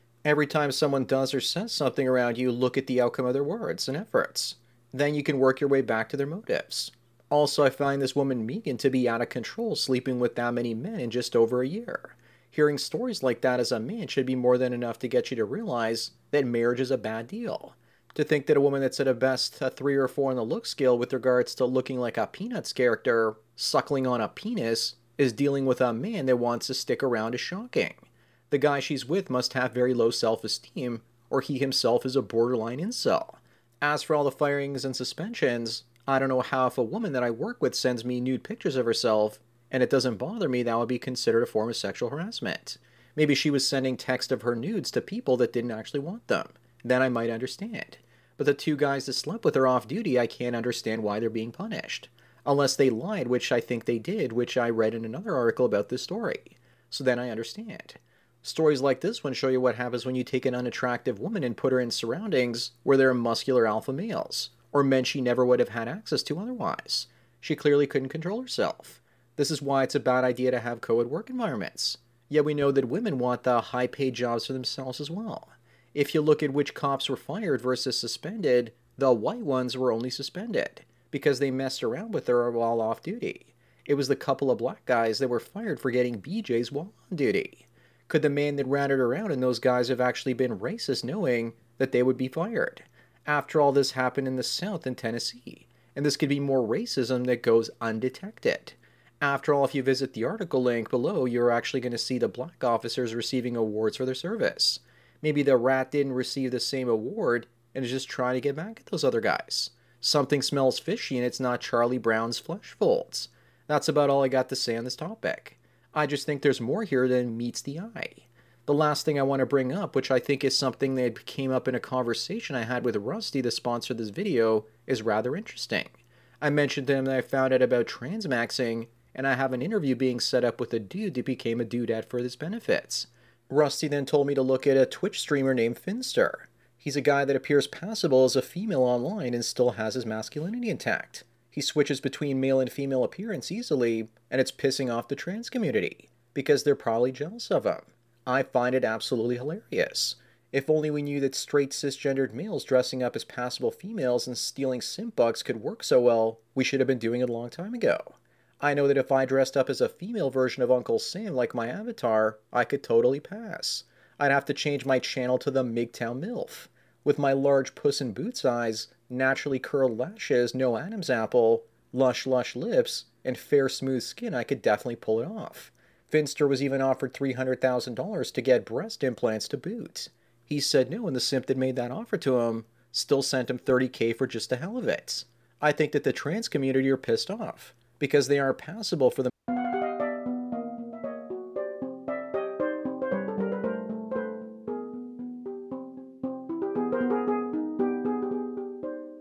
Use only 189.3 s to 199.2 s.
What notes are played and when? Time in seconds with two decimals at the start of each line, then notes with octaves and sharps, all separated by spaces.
189.48 B3 F5
189.57 F#5
189.65 F5
189.73 G4 F#5
189.82 D#5 F5
190.00 B3 D5 E5
190.26 B3
190.52 A#3 D#5 F5
190.78 A#3
190.93 E5
191.04 A#3 C#5 D#5
191.30 F#4
191.56 G4 C5 D5
191.82 C4
192.08 C4 D5 E5
192.34 G4 C#5 D#5
192.60 D#4 C5 D5
192.85 C4
193.02 C5
193.11 G3 B4 C#5
193.28 A4
193.38 G3 A#4
193.52 B4
193.64 A3 A#4 C5
193.90 A3
194.11 C5
194.16 A3 A4 B4
194.42 A3
194.68 B3 G#4 A#4
194.93 B3
195.19 B3
195.46 G4
195.72 C4
195.97 C4
196.23 C4
196.49 E4
196.62 G4
196.75 B3 G#4
196.92 A#4 C5
197.01 B3
197.10 G#4 A#4
197.27 B3 G#4
197.53 D#4
197.79 B3 G4
198.05 B3 G#4
198.22 G4
198.31 B3 G#4
198.57 G4
198.83 D#4 C5 D5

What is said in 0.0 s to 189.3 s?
Every time someone does or says something around you, look at the outcome of their words and efforts. Then you can work your way back to their motives. Also, I find this woman Maegan to be out of control, sleeping with that many men in just over a year. Hearing stories like that as a man should be more than enough to get you to realize that marriage is a bad deal. To think that a woman that's at a best a three or four on the look scale with regards to looking like a Peanuts character, suckling on a penis, is dealing with a man that wants to stick around is shocking. The guy she's with must have very low self esteem, or he himself is a borderline incel. As for all the firings and suspensions, I don't know how if a woman that I work with sends me nude pictures of herself and it doesn't bother me, that would be considered a form of sexual harassment. Maybe she was sending text of her nudes to people that didn't actually want them. Then I might understand. But the two guys that slept with her off duty, I can't understand why they're being punished. Unless they lied, which I think they did, which I read in another article about this story. So then I understand. Stories like this one show you what happens when you take an unattractive woman and put her in surroundings where there are muscular alpha males or men she never would have had access to otherwise. She clearly couldn't control herself. This is why it's a bad idea to have co ed work environments. Yet we know that women want the high paid jobs for themselves as well. If you look at which cops were fired versus suspended, the white ones were only suspended because they messed around with her while off duty. It was the couple of black guys that were fired for getting BJs while on duty. Could the man that ratted around and those guys have actually been racist knowing that they would be fired? After all, this happened in the South in Tennessee, and this could be more racism that goes undetected. After all, if you visit the article link below, you're actually going to see the black officers receiving awards for their service. Maybe the rat didn't receive the same award and is just trying to get back at those other guys. Something smells fishy and it's not Charlie Brown's flesh folds. That's about all I got to say on this topic. I just think there's more here than meets the eye. The last thing I want to bring up, which I think is something that came up in a conversation I had with Rusty, the sponsor of this video, is rather interesting. I mentioned to him that I found out about transmaxing, and I have an interview being set up with a dude that became a dudette for his benefits. Rusty then told me to look at a Twitch streamer named Finster. He's a guy that appears passable as a female online and still has his masculinity intact. He switches between male and female appearance easily, and it's pissing off the trans community because they're probably jealous of him. I find it absolutely hilarious. If only we knew that straight cisgendered males dressing up as passable females and stealing simp bucks could work so well, we should have been doing it a long time ago. I know that if I dressed up as a female version of Uncle Sam like my avatar, I could totally pass. I'd have to change my channel to the MGTOW MILF. With my large puss in boots eyes, naturally curled lashes, no Adam's apple, lush lush lips, and fair smooth skin, I could definitely pull it off. Finster was even offered $300,000 to get breast implants to boot. He said no, and the simp that made that offer to him still sent him 30k for just the hell of it. I think that the trans community are pissed off because they are passable for the